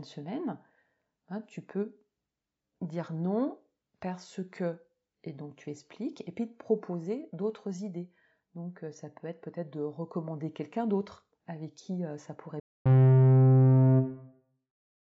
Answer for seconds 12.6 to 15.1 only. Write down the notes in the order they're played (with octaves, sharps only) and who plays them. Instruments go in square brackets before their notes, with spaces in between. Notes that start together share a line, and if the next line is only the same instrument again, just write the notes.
[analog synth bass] C3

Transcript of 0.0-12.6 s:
semaines, hein, tu peux dire non parce que, et donc tu expliques, et puis te proposer d'autres idées. Donc euh, ça peut être peut-être de recommander quelqu'un d'autre avec qui euh, ça pourrait